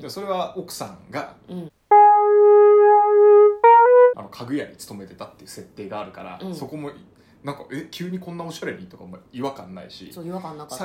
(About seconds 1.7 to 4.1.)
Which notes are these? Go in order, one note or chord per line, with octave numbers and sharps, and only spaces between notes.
G#4
A#4
B4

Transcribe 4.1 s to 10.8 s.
あの家具屋に勤めてたっていう設定があるから、うん。そこもなんかえ急にこんなおしゃれにとかも違和感ないしそう違和感なかった。